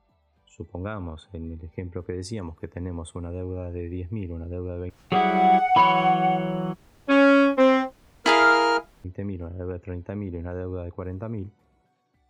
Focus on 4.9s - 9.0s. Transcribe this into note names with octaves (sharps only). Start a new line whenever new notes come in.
F#3 G3 E4 G#4 F#5
E3 F#3 C#5 B5
C#4
C4
E4 G#4 A#4 F5 F6